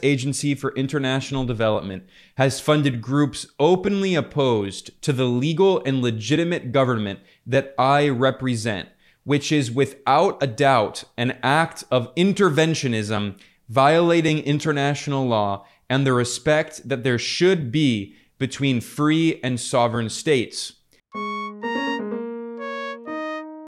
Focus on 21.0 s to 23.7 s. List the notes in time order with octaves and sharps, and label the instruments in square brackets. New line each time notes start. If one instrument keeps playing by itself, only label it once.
[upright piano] G#3 [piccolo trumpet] C#6
[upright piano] A#3 [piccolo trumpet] A#5
[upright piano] C#4
A#3
G#3
A#3
[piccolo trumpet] C#5
[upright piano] D#4 [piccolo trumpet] D#5